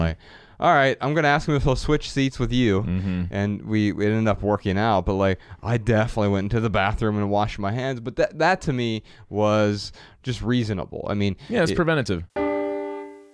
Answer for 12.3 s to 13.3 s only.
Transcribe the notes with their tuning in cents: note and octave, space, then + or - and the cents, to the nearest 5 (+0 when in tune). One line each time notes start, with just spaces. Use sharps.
D4 +0 G4 +35